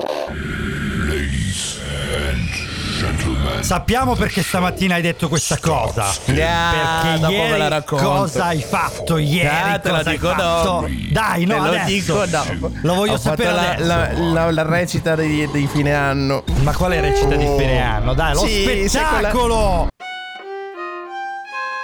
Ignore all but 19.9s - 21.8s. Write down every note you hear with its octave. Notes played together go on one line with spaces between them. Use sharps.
F#5
G4
F4 D#5
G5
C5 G#5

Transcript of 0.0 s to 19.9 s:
Sappiamo perché stamattina hai detto questa cosa. Yeah, perché dopo me la ieri racconto. cosa hai fatto ieri? Ah, te hai dico dopo. Dai, no, Te lo adesso. dico dopo. Lo voglio Ho sapere la, la- la- la recita di, di fine anno. Ma quale recita di fine anno? Dai, lo Sì, spettacolo!